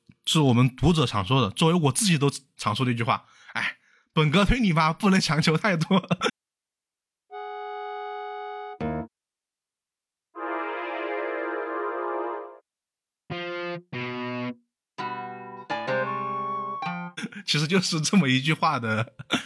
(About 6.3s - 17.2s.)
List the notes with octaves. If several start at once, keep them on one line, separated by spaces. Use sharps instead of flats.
G#4 F#5
D#2 E4
E4 F4 G#4 A#4 C5 D5
F3
B2
B2 G3 F#4
A2 D5 G#5
C3 G3 G#3 C5
C#6
F3 G5